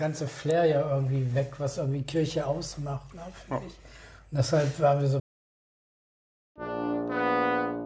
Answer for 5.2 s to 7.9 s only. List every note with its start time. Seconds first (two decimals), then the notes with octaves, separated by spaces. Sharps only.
6.58 A#1 D4
7.10 B3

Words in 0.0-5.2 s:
ganze Flair ja irgendwie weg, was irgendwie Kirche ausmacht, ne, finde ich. Und deshalb waren wir so,